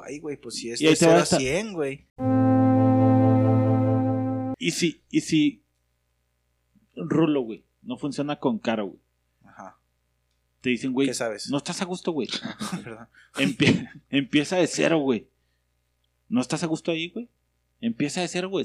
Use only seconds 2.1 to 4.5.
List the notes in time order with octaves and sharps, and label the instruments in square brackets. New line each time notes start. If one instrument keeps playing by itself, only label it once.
[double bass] A2 C4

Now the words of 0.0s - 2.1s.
Ay, güey, pues si es Y de ahí te va 0 a esta- 100, güey.